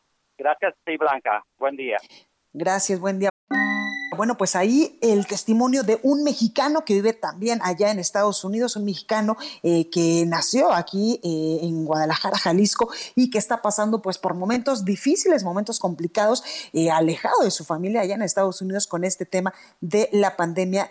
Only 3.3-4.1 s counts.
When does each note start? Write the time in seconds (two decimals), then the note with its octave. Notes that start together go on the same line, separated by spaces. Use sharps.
3.51 G#3 C#4 G5 A#6 B6